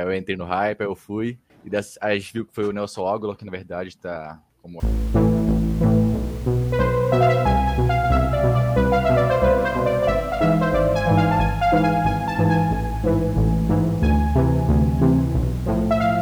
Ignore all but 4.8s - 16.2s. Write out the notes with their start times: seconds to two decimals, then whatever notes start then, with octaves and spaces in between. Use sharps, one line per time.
4.82 A1
5.14 A2 E3
5.48 A1
5.81 A2 E3
6.13 B1
6.46 B2
6.72 B4
6.79 B1 C5
7.12 B2 E5
7.21 F5
7.29 E5
7.45 C2 G#5
7.67 G#5
7.78 B2
7.89 F5
8.04 F5
8.10 C2 E5
8.33 D5
8.43 B2
8.55 D5
8.76 C2 B4
8.92 F5
9.05 B2 E5
9.17 D5
9.30 C5
9.42 C2 B4
9.65 C5
9.75 B2
9.86 D5
10.03 D5
10.07 G#1 E5
10.32 F5
10.41 G#2 E3 E5
10.61 C5
10.73 G#1 D5
10.95 G#5
11.06 G#2 E3
11.17 F5
11.31 A5
11.39 G#1 G#5
11.61 F5
11.72 G#2 E3 F5
11.83 G#5
12.05 G#1 G#5
12.28 A5
12.38 G#2 E3
12.50 G#5
12.71 A1
13.03 G#2 E3
13.37 A1
13.69 G#2 E3
14.02 D2 G#5
14.35 C3 E3
14.69 D2
15.01 C3 E3
15.34 B1
15.66 A2 F3
15.91 E5
16.00 F5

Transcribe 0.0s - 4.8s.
Eu entrei no hype, eu fui. E dessa, a gente viu que foi o Nelson Aguilar, que na verdade está como